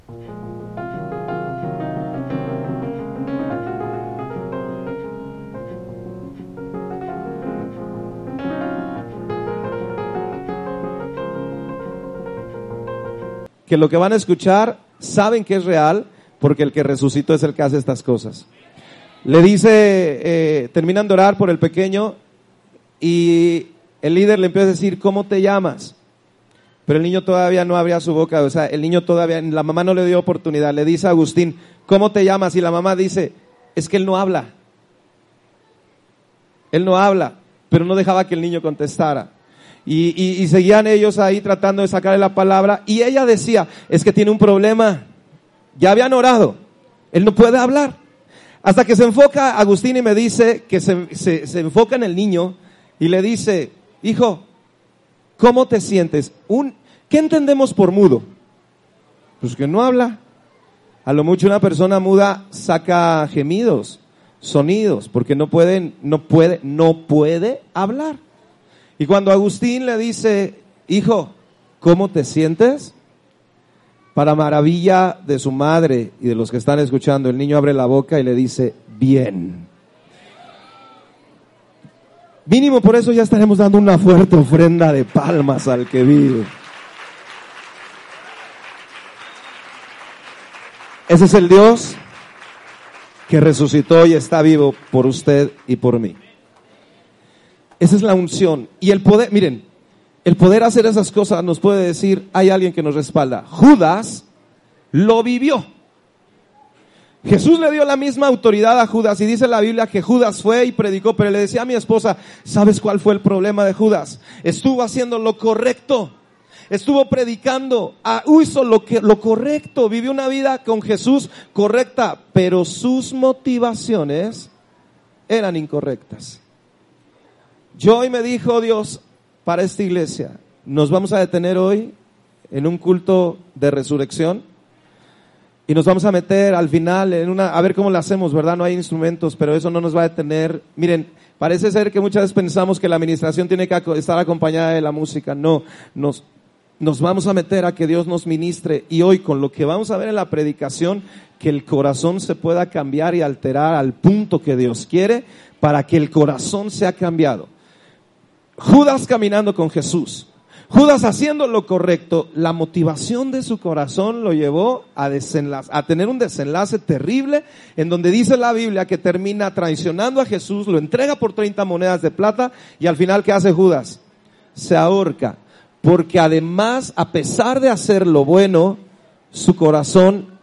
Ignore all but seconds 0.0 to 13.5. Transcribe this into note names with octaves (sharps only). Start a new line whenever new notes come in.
A#2
F3 G#3
A#2
F3 G#3
C3 F4
D#3 F#3
C3 G#4
D#3 F#3 F4
C3
D#3 F#3
C3 D#4
D#3 F#3
C3 C#4
D#3 F#3 C4
C3 A#3
D#3 F#3 C4
C#3 A#3
G#3
C#3 C4
C#4
G#3
D#4
A#2 F4
G#3 F#4
A#2 G#4
F#4
G#3
C3 G#4
A#4
F#3
A#4
C3 C5
F#3
C#3 A#4
G#3
C#3
G#3
A#2 C5
F#3
A#2
F#3
C#3
F#3
C#3 A#4
F#3 G#4
C#3 F#4
F#4
F3 G#3 F4
C#3 A#3
F3 G#3 C4
A#2 C4
F3 G#3
A#2
F3 G#3
C#3 C4
C#4
F#3
D#4
C#3 F4
F#3
A#2
F3 G#3
A#2 G#4
F3 G#3 A#4
A#2 C5
A#4
F#3
A#4
A#2 G#4
F#3 F#4
C#3 F#4
F#3 G#4
C#3 C5
F#3 G#4
C#3 A#4
F3 G#3 C5
C#3 A#4
F3 G#3
C#3 C5
A#4
F#3
C5
C#3 C5
A#4
F#3
A#4
A#2 C5
G#3 A#4
A#2 A#4
G#3 C5
A#2 A#4
F#3 C5